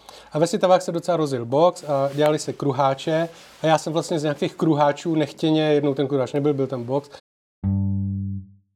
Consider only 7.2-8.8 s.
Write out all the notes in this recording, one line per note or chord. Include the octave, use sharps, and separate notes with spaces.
G2